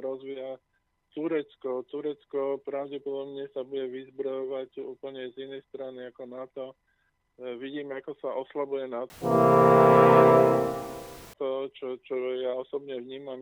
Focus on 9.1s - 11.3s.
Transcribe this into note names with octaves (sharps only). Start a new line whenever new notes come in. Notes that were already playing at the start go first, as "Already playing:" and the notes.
A1 C3 E3 A#3